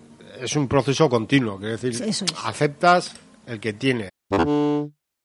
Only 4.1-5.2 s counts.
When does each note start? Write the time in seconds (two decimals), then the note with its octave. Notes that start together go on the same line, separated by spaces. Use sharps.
4.32 G2
4.38 E2
4.45 D3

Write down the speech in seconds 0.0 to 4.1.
es un proceso continuo. Quiero decir, Eso es. aceptas el que tiene.